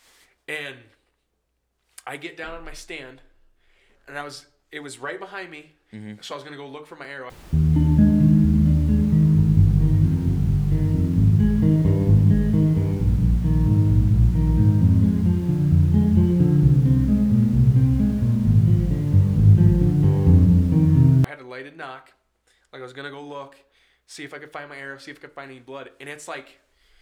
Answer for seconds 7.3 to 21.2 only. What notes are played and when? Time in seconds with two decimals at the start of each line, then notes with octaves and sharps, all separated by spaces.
7.53 D#2
7.76 D4
7.98 G#3
8.21 D#3
8.44 D#2
8.66 D4
8.89 G#3
9.12 D#3
9.35 G1
9.57 G1
9.81 D#3
10.02 F2
10.26 G1
10.48 G1
10.72 D#3
10.94 F2
11.16 G#1
11.40 G#3
11.62 D#3
11.85 G2
12.07 G#1
12.31 G#3
12.54 D#3
12.77 G2
12.99 A#1
13.21 A#1
13.44 D#3
13.67 G#2
13.90 A#1
14.13 A#1
14.35 D#3
14.57 G#2
14.81 F2
15.03 G#3
15.26 F3
15.49 D3
15.71 F2
15.94 G#3
16.17 F3
16.40 D3
16.62 C2
16.86 C4
17.08 G#3
17.31 A#2
17.53 C2
17.76 C4
18.00 G#3
18.22 A#2
18.45 G#1
18.67 F3
18.91 D3
19.13 G2
19.36 G#1
19.58 F3
19.81 D3
20.03 G2
20.27 F2
20.49 F2
20.72 D#3
20.95 C3